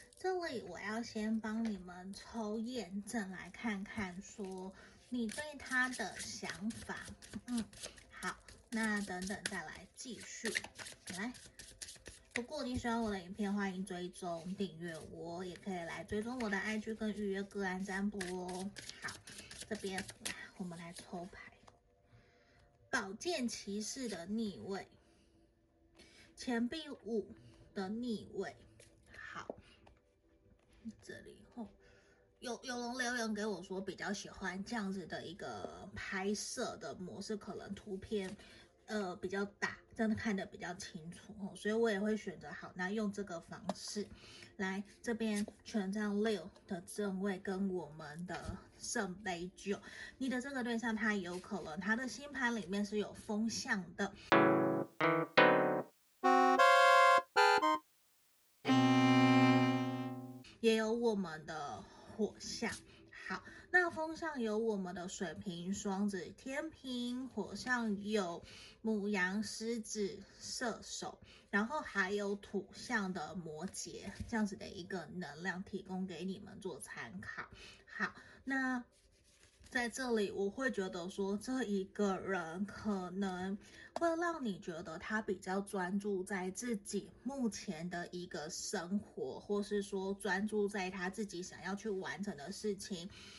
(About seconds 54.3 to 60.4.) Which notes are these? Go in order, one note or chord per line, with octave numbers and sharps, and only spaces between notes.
A2 C#3 E3 F#3
D#3 E3
D3 F#3 B3 C4 D#4 B4
C4 F#4
C5 C#5 F5 C6
G#4 B4 G5 A5 F6 F#6
D#4 C6
B2 C4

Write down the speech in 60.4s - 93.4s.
也有我们的火象。好，那风象有我们的水瓶、双子、天平，火象有母羊、狮子、射手，然后还有土象的摩羯，这样子的一个能量提供给你们做参考。好，那在这里我会觉得说，这一个人可能会让你觉得他比较专注在自己目前的一个生活，或是说专注在他自己想要去完成的事情。